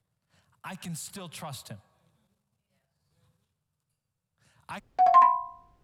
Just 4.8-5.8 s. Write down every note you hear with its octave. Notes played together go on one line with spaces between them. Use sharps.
F#5
F5
C6
B5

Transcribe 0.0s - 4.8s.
I can still trust Him. I